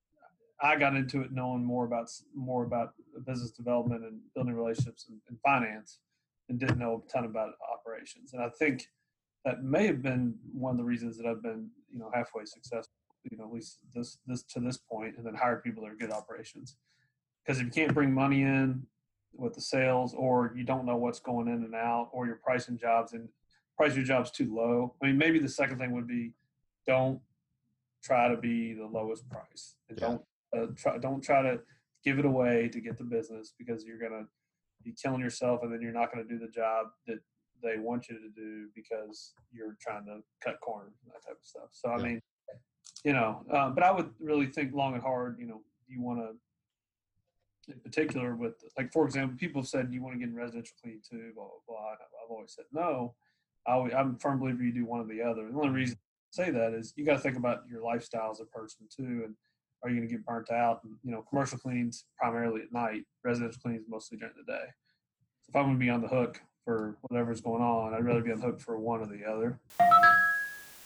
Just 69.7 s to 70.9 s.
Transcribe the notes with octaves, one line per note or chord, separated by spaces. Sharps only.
F5
E6
G#6